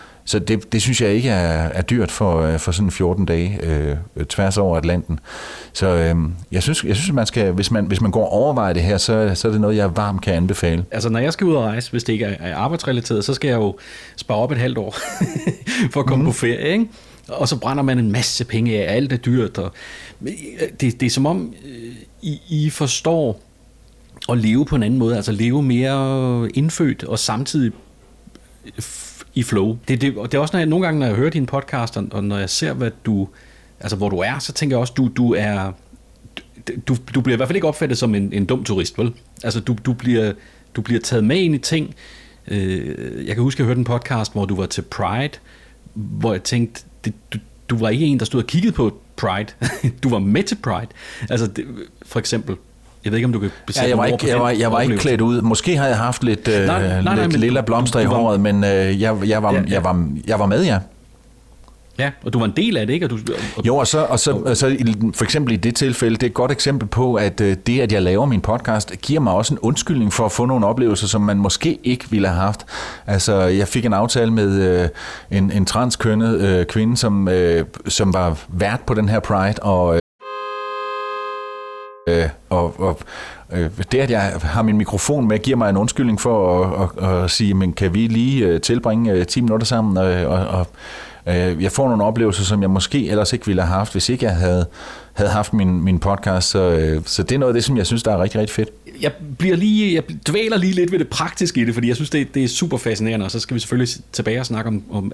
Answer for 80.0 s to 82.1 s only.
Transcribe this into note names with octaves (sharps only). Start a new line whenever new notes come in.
G#4 C5